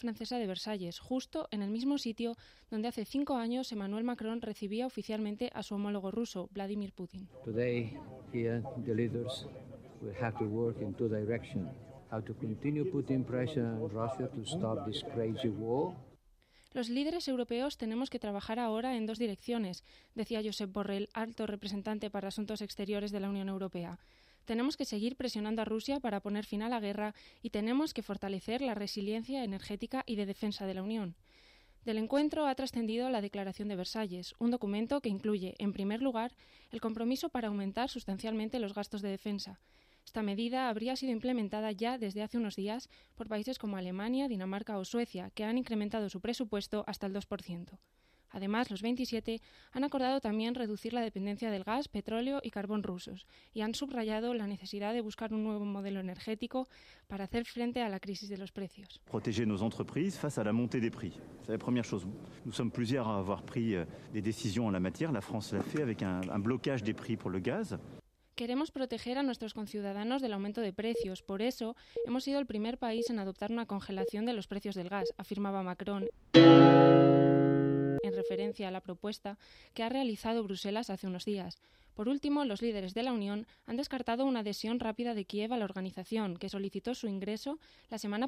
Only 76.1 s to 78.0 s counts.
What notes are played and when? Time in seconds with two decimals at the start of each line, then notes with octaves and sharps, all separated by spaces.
76.34 C#3 E3 C#4 E5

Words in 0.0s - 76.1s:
francesa de Versalles, justo en el mismo sitio donde hace cinco años Emmanuel Macron recibía oficialmente a su homólogo ruso, Vladimir Putin. Today, here, the leaders will have to work in two directions. How to continue putting pressure on Russia to stop this crazy war los líderes europeos tenemos que trabajar ahora en dos direcciones, decía Josep Borrell, alto representante para Asuntos Exteriores de la Unión Europea. Tenemos que seguir presionando a Rusia para poner fin a la guerra y tenemos que fortalecer la resiliencia energética y de defensa de la Unión. Del encuentro ha trascendido la Declaración de Versalles, un documento que incluye, en primer lugar, el compromiso para aumentar sustancialmente los gastos de defensa, esta medida habría sido implementada ya desde hace unos días por países como Alemania, Dinamarca o Suecia, que han incrementado su presupuesto hasta el 2%. Además, los 27 han acordado también reducir la dependencia del gas, petróleo y carbón rusos y han subrayado la necesidad de buscar un nuevo modelo energético para hacer frente a la crisis de los precios. Protéger nos entreprises face à la montée des prix. C'est la première chose. Nous sommes plusieurs à avoir pris euh, des décisions en la matière. La France l'a fait avec un, un blocage des prix pour le gaz. Queremos proteger a nuestros conciudadanos del aumento de precios. Por eso, hemos sido el primer país en adoptar una congelación de los precios del gas, afirmaba Macron